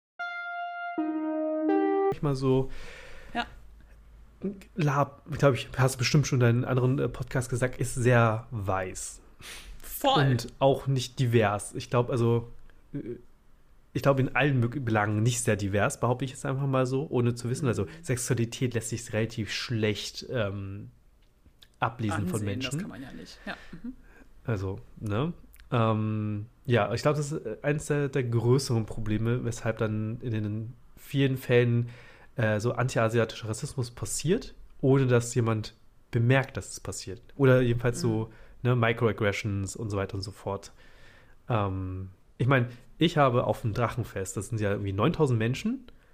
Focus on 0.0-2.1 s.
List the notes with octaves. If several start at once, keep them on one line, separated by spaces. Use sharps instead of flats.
F5
D#4
G4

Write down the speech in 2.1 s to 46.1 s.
ich mal so. Ja. Lab, glaube ich, hast du bestimmt schon in einem anderen äh, Podcast gesagt, ist sehr weiß. Voll. Und auch nicht divers. Ich glaube, also, äh, ich glaube, in allen Belangen nicht sehr divers, behaupte ich jetzt einfach mal so, ohne zu wissen. Also, Sexualität lässt sich relativ schlecht ähm, ablesen Ansehen, von Menschen. Das kann man ja nicht. Ja. Mhm. Also, ne? Ähm, ja, ich glaube, das ist eines der, der, größeren Probleme, weshalb dann in den vielen Fällen äh, so antiasiatischer Rassismus passiert, ohne dass jemand bemerkt, dass es passiert. Oder jedenfalls mhm. so ne, Microaggressions und so weiter und so fort. Ähm, ich meine, ich habe auf dem Drachenfest, das sind ja irgendwie 9000 Menschen,